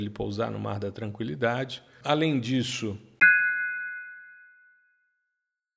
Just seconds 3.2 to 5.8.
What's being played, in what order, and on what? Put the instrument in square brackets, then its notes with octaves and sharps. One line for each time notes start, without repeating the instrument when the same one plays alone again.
[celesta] F#6 G#6 C7 D#7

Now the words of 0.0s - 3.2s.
ele pousar no Mar da Tranquilidade. Além disso,